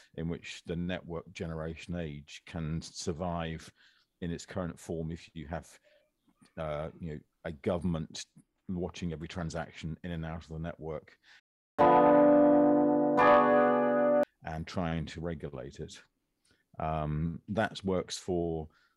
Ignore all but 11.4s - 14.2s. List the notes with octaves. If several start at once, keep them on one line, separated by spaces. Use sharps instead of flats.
D3 F3 B3
B3 D4 F#4 G#4